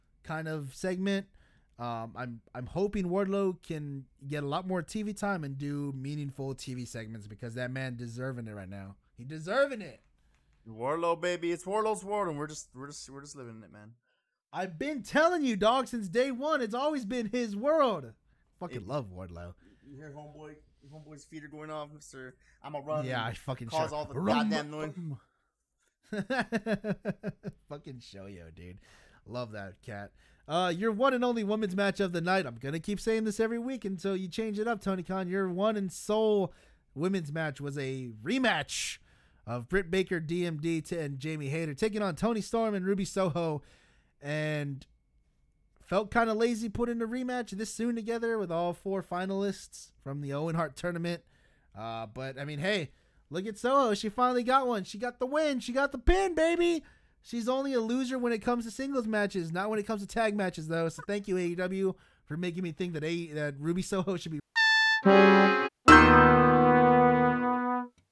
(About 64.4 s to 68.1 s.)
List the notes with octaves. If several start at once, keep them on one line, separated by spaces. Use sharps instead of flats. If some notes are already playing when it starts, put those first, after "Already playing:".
A5
G3 C4 C#4 F#4 G#4
D#2 A#2 D#3 B3 D#4 A#4 E6 G6